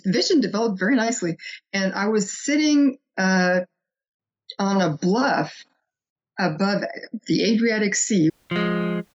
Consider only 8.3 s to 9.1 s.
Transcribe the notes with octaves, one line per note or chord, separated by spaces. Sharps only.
F3 G#3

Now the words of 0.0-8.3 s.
vision developed very nicely. And I was sitting uh, on a bluff above the Adriatic Sea,